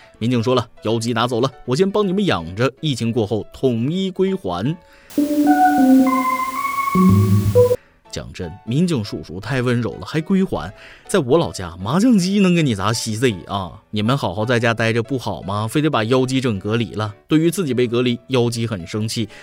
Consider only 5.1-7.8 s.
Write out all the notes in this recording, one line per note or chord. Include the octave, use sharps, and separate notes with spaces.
D4
F#5
C4
C6
C#6
F#3
G#2
B4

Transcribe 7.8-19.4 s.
讲真，民警叔叔太温柔了，还归还。在我老家，麻将机能给你砸稀碎啊！你们好好在家待着不好吗？非得把妖姬整隔离了。对于自己被隔离，妖姬很生气。